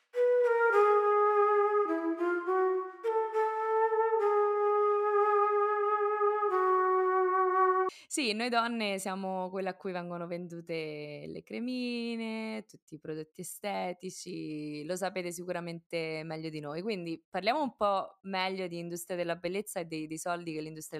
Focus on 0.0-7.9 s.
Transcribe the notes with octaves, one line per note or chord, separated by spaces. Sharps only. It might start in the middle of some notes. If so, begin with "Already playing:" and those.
B4
B4
A#4
G#4
E4
F4
F#4
A#4
A4
A4
G#4
F#4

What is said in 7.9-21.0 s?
sì, noi donne siamo quelle a cui vengono vendute le cremine, tutti i prodotti estetici, lo sapete sicuramente meglio di noi. Quindi parliamo un po' meglio di industria della bellezza e dei, dei soldi che l'industria